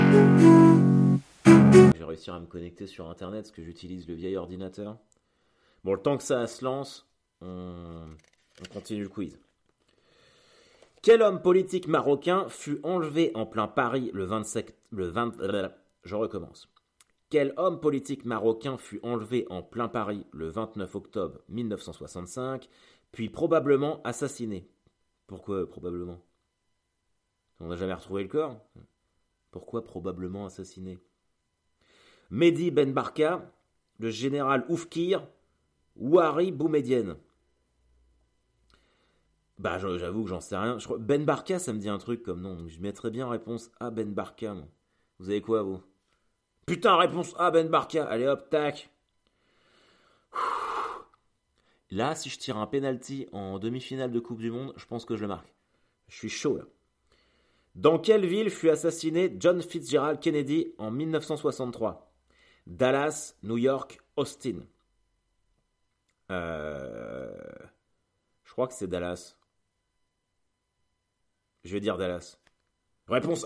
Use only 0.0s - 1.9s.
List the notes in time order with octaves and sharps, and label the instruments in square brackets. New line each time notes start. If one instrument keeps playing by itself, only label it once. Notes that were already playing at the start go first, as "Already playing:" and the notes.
Already playing: [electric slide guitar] C#3 F#3 A#3
[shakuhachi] G#4
E4
[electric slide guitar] F#2 C#3 G#3 [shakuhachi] E4
[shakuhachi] F#4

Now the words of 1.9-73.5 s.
que j'ai réussi à me connecter sur internet parce que j'utilise le vieil ordinateur. Bon, le temps que ça se lance, on, on continue le quiz. Quel homme politique marocain fut enlevé en plein Paris le 27 le 20 je recommence. Quel homme politique marocain fut enlevé en plein Paris le 29 octobre 1965, puis probablement assassiné? Pourquoi probablement? On n'a jamais retrouvé le corps? Pourquoi probablement assassiné? Mehdi Ben Barka, le général Oufkir, Ouari Boumedienne. Bah j'avoue que j'en sais rien. ben Barka, ça me dit un truc comme nom. Je mettrais bien réponse à Ben Barka. Vous avez quoi vous? Putain, réponse A, Ben Barca. Allez hop, tac. Là, si je tire un penalty en demi-finale de Coupe du Monde, je pense que je le marque. Je suis chaud là. Dans quelle ville fut assassiné John Fitzgerald Kennedy en 1963 Dallas, New York, Austin. Euh... Je crois que c'est Dallas. Je vais dire Dallas. Réponse